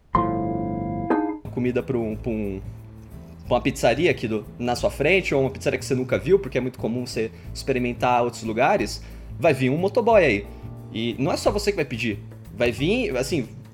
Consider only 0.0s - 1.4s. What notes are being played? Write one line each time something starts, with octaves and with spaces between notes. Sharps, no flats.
G1 A2 F3 E4 F5 C6
D4 D#4 G#4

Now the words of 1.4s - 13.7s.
comida para um, um, uma pizzaria aqui do, na sua frente, ou uma pizzaria que você nunca viu, porque é muito comum você experimentar outros lugares, vai vir um motoboy aí. E não é só você que vai pedir. Vai vir, assim,